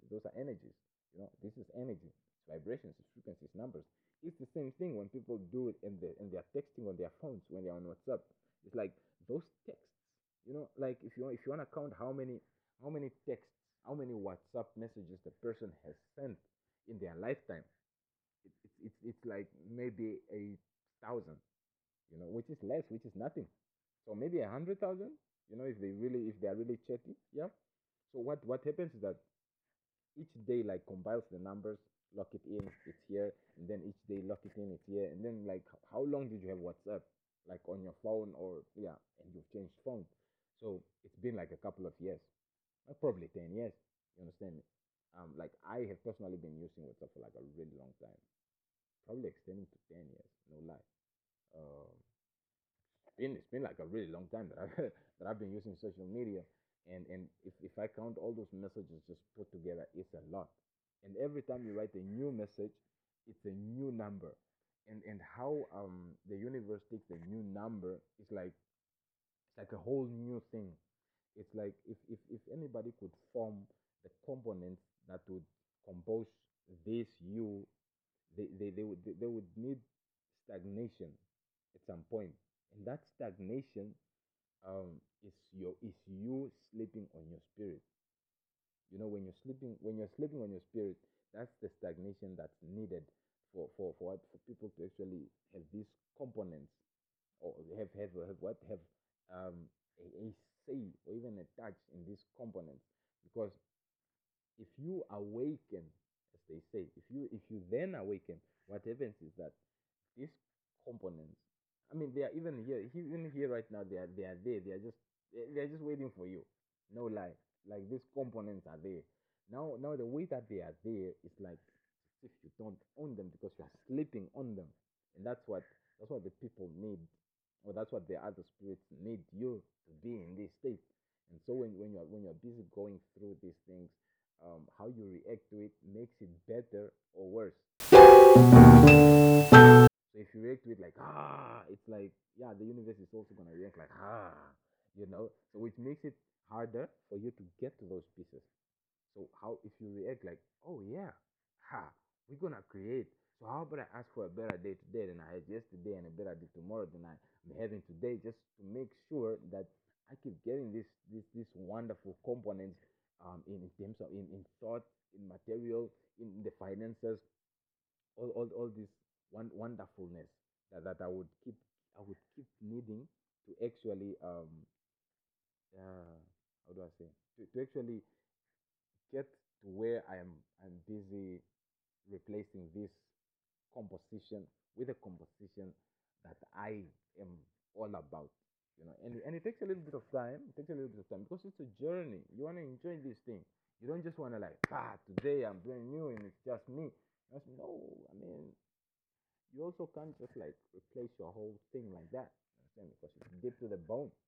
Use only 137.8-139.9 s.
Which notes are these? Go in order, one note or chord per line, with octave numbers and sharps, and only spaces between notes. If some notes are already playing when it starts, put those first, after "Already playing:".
F#4 G4 B4 C5 G#5
B2
D#2 B2
D3 E7
B2 A4 A5 E6 G6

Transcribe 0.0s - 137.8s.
Those are energies. You know, this is energy. It's vibrations, it's frequencies, numbers. It's the same thing when people do it and they and they're texting on their phones when they're on WhatsApp. It's like those texts. You know, like if you if you want to count how many how many texts, how many WhatsApp messages the person has sent in their lifetime, it, it's it's it's like maybe a thousand. You know, which is less, which is nothing. So maybe a hundred thousand. You know, if they really if they are really chatty, yeah. So what what happens is that each day like compiles the numbers, lock it in, it's here, and then each day lock it in, it's here, and then like how long did you have WhatsApp, like on your phone or yeah, and you've changed phone, so it's been like a couple of years, uh, probably ten years. You understand me? Um, like I have personally been using WhatsApp for like a really long time, probably extending to ten years, no lie. Um, been it's been like a really long time that I that I've been using social media, and and if if I count all those messages just put together, it's a lot. And every time you write a new message, it's a new number, and and how um the universe takes a new number is like it's like a whole new thing. It's like if if if anybody could form the components that would compose this you, they they, they would they would need stagnation at some point, and that stagnation um is your is you sleeping on your spirit. You know, when you're sleeping when you're sleeping on your spirit, that's the stagnation that's needed for for for what for people to actually have these components or have have, have what have um a, a say or even a touch in these components. Because if you awaken as they say if you if you then awaken what happens is that these components i mean they are even here even here right now they are they are there they are just they are just waiting for you. No lie like these components are there. Now now the way that they are there is like if you don't own them because you are sleeping on them. And that's what that's what the people need or that's what the other spirits need you to be in this state. And so when, when you're when you're busy going through these things um, how you react to it makes it better or worse.